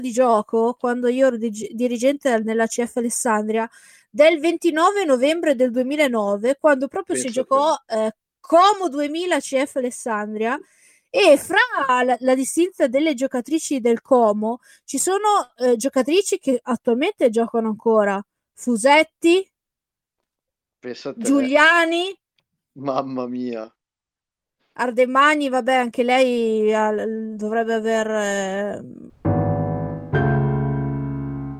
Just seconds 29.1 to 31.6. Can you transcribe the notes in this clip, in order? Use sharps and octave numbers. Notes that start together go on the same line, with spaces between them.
G#1 E3 B3
C#2 C#3 A3 F4 G6